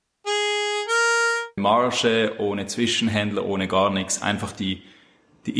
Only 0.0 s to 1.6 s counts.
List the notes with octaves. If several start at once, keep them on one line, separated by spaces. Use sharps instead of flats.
G#4
A#4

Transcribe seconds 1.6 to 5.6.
Marge, ohne Zwischenhändler, ohne gar nichts, einfach die, die